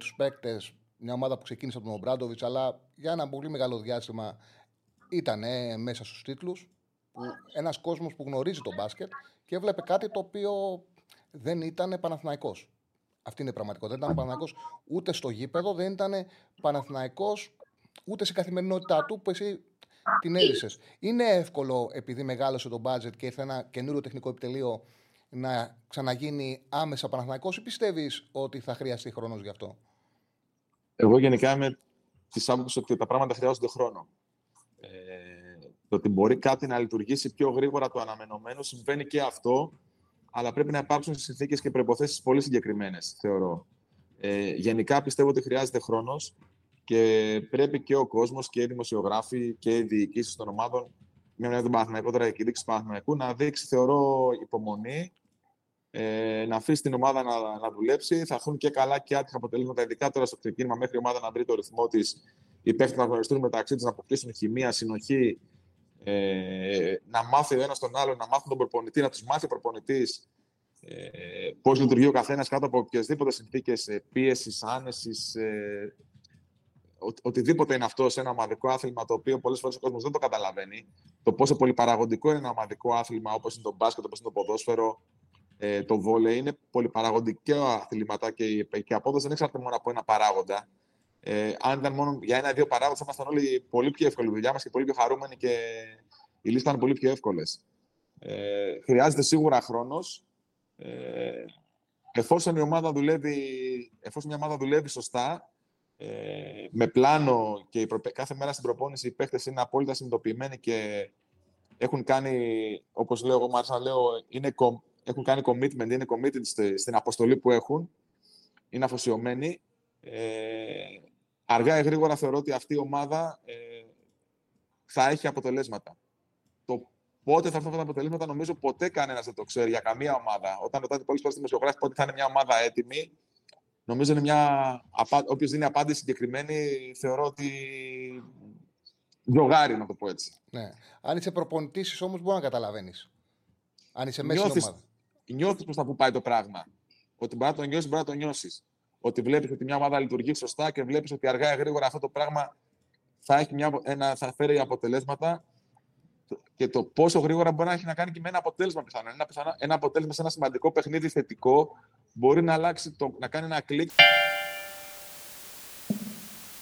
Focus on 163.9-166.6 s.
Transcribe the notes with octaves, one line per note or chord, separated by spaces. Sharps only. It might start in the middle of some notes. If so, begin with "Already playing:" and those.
D5 F5 G5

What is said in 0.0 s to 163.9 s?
τους παίκτες, μια ομάδα που ξεκίνησε από τον Ομπράντοβιτς, αλλά για ένα πολύ μεγάλο διάστημα ήταν μέσα στους τίτλους. Ένας κόσμος που γνωρίζει τον μπάσκετ και έβλεπε κάτι το οποίο δεν ήταν Παναθηναϊκός. Αυτή είναι η πραγματικότητα. Δεν ήταν Παναθηναϊκός ούτε στο γήπεδο, δεν ήταν Παναθηναϊκός ούτε στην καθημερινότητά του που εσύ την έζησες. Είναι εύκολο επειδή μεγάλωσε το μπάτζετ και ήρθε ένα καινούριο τεχνικό επιτελείο να ξαναγίνει άμεσα Παναθηναϊκός ή πιστεύεις ότι θα χρειαστεί χρόνος γι' αυτό; Εγώ γενικά είμαι της άποψης ότι τα πράγματα χρειάζονται χρόνο. Ε, το ότι μπορεί κάτι να λειτουργήσει πιο γρήγορα το αναμενόμενο συμβαίνει και αυτό αλλά πρέπει να υπάρξουν συνθήκες και προποθέσει πολύ συγκεκριμένες, θεωρώ. Ε, γενικά πιστεύω ότι χρειάζεται χρόνος και πρέπει και ο κόσμος και οι δημοσιογράφοι και οι διοικήσεις των ομάδων, μια μέρα τον Παναθηναϊκό, τώρα η δείξη Παναθηναϊκού, να δείξει, θεωρώ, υπομονή, ε, να αφήσει την ομάδα να, να δουλέψει. Θα έρθουν και καλά και άτυχα αποτελέσματα, ειδικά τώρα στο ξεκίνημα, μέχρι η ομάδα να βρει το ρυθμό της. Οι παίχτε να γνωριστούν μεταξύ τους, να αποκτήσουν χημεία, συνοχή, ε, να μάθει ο ένας τον άλλο, να μάθει τον προπονητή, να τους μάθει ο προπονητής ε, πώς λειτουργεί ο καθένας κάτω από οποιασδήποτε συνθήκες ε, πίεσης, άνεσης. Ε, ο, οτιδήποτε είναι αυτό σε ένα ομαδικό άθλημα το οποίο πολλές φορές ο κόσμος δεν το καταλαβαίνει. Το πόσο πολυπαραγωγικό είναι ένα ομαδικό άθλημα όπως είναι το μπάσκετ, όπως είναι το ποδόσφαιρο, ε, το βόλε. Είναι πολυπαραγωγικό άθληματα και η, και η απόδοση δεν εξαρτάται μόνο από ένα παράγοντα. Ε, αν ήταν μόνο για ένα-δύο παράγοντες, θα ήμασταν όλοι πολύ πιο εύκολοι δουλειά μας και πολύ πιο χαρούμενοι και οι λύσει ήταν πολύ πιο εύκολες. Ε, χρειάζεται σίγουρα χρόνος. Ε, εφόσον, η ομάδα δουλεύει, εφόσον μια ομάδα δουλεύει σωστά, ε, με πλάνο και κάθε μέρα στην προπόνηση οι παίχτες είναι απόλυτα συνειδητοποιημένοι και έχουν κάνει, όπως λέω εγώ, μάλιστα λέω, είναι, έχουν κάνει commitment, είναι committed στην αποστολή που έχουν, είναι αφοσιωμένοι. Ε, αργά ή γρήγορα θεωρώ ότι αυτή η ομάδα ε, θα έχει αποτελέσματα. Το πότε θα έρθουν αυτά τα αποτελέσματα, νομίζω ποτέ κανένας δεν το ξέρει για καμία ομάδα. Όταν ρωτάτε πολλέ φορέ δημοσιογράφοι πότε θα είναι μια ομάδα έτοιμη, νομίζω είναι μια. Όποιος δίνει απάντηση συγκεκριμένη, θεωρώ ότι. Γιογάρι, να το πω έτσι. Ναι. Αν είσαι προπονητής, όμως μπορεί να καταλαβαίνεις. Αν είσαι μέσα στην ομάδα. Νιώθεις προς τα που πάει το πράγμα. Ότι μπορεί να το νιώσεις, μπορεί να το νιώσεις ότι βλέπεις ότι μια ομάδα λειτουργεί σωστά και βλέπεις ότι αργά ή γρήγορα αυτό το πράγμα θα, έχει μια, ένα, θα φέρει αποτελέσματα και το πόσο γρήγορα μπορεί να έχει να κάνει και με ένα αποτέλεσμα πιθανό. Ένα, πιθανό, ένα αποτέλεσμα σε ένα σημαντικό παιχνίδι θετικό μπορεί να, αλλάξει το, να κάνει ένα κλικ